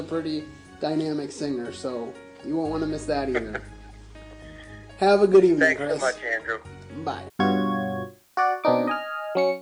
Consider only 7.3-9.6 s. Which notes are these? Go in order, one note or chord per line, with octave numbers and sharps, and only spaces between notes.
G2 B2 F4 F#4 C#5 G#6
F#4 D5 F#5
B2 C4 D4 D#4 D6
D#5 G#5 F6
F#3 C#4 C#7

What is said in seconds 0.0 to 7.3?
pretty dynamic singer, so you won't want to miss that either. have a good evening, Thanks Chris. so much, Andrew. Bye.